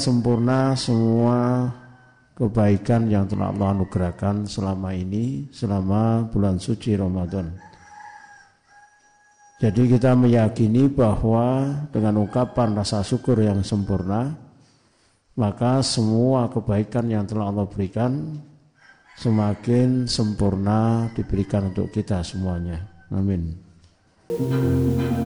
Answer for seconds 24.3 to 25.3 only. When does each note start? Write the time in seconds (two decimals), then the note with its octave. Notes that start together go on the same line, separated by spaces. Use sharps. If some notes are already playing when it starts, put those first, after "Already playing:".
Already playing: F3 A#4
24.39 C3
24.62 F2
24.87 A#3
25.11 A#3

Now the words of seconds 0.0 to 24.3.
sempurna semua kebaikan yang telah Allah anugerahkan selama ini selama bulan suci Ramadan. Jadi kita meyakini bahwa dengan ungkapan rasa syukur yang sempurna maka semua kebaikan yang telah Allah berikan semakin sempurna diberikan untuk kita semuanya. Amin.